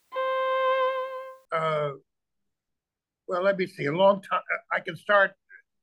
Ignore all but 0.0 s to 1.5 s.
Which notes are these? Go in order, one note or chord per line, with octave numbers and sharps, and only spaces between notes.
C5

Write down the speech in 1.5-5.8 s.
Uh, well, let me see. A long time. I can start.